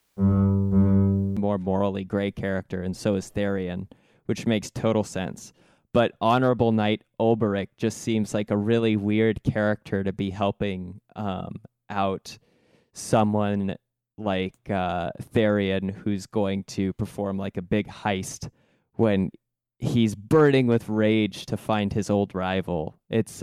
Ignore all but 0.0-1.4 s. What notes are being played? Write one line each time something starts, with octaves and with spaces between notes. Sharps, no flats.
G2
G2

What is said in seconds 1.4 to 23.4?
more morally gray character, and so is Therion, which makes total sense. But Honorable Knight Olberic just seems like a really weird character to be helping um, out someone like uh, Therion who's going to perform like a big heist when he's burning with rage to find his old rival. It's